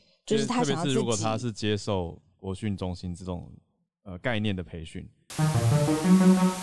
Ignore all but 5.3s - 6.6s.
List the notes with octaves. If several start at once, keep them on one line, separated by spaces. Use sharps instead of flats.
D#3
A#2
D3
D#3
F#3
F#3
F#3